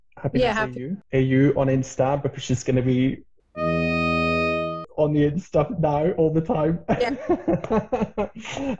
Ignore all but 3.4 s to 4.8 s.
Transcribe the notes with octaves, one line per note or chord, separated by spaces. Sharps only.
E2 D#5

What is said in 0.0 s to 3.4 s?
Happy yeah, happy. AU. AU on Insta because she's going to be